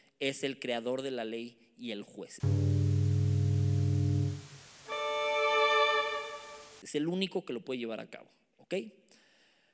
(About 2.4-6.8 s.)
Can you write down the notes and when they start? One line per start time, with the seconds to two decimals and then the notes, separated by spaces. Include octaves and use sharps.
2.43 G2 C#3
4.87 A4 D5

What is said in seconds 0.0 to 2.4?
es el creador de la ley y el juez.